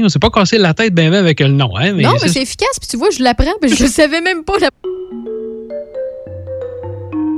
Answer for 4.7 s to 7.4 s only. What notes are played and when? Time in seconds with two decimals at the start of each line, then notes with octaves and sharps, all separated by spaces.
4.84 F#4
5.11 A#3
5.26 A4
5.70 D5
5.95 C5
6.27 F#2
6.47 C5
6.62 B4
6.83 G2
7.13 D#4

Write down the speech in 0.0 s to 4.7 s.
On s'est pas cassé la tête bien avec le nom, hein? non, mais c'est efficace, puis tu vois, je l'apprends, puis je savais même pas la